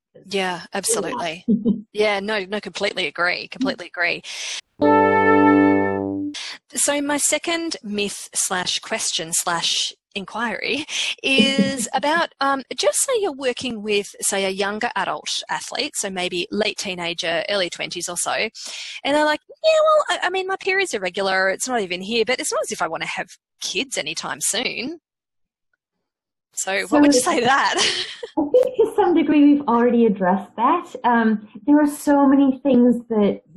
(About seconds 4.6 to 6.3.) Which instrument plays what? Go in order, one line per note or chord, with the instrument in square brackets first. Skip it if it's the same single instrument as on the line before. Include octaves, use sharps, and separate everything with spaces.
[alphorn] G2 [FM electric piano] D4 [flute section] A4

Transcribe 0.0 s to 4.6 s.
Yeah, absolutely. yeah, no, no, completely agree. Completely agree.